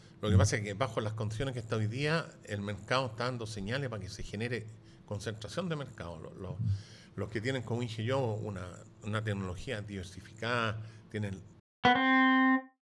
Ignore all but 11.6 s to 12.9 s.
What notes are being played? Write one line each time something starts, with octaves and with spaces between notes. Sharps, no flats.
B3
C4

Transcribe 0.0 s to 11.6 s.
Lo que pasa es que bajo las condiciones que está hoy día, el mercado está dando señales para que se genere concentración de mercado. Los, que tienen, como dije yo, una, una, tecnología diversificada, tienen